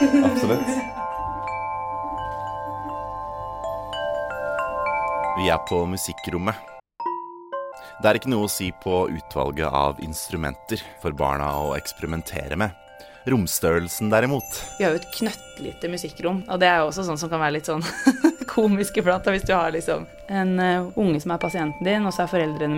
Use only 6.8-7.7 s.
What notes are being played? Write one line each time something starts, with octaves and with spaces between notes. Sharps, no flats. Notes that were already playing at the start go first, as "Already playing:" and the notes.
A#5
F4 B5
C#5 C6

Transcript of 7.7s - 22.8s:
Det er ikke noe å si på utvalget av instrumenter for barna å eksperimentere med. Romstørrelsen derimot. Vi har jo et knøttlite musikkrom, og det er jo også sånn som kan være litt sånn komisk iblant. Hvis du har liksom en eh, unge som er pasienten din, og så er foreldrene